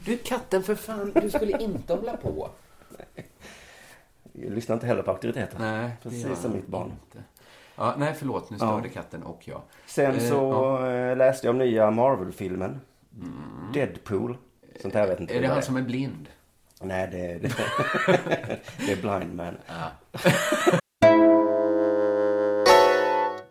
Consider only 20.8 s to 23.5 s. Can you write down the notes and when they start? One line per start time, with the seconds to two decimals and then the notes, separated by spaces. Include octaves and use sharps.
21.02 G#2 E4
22.66 F#4 B4 C#5 E5 A5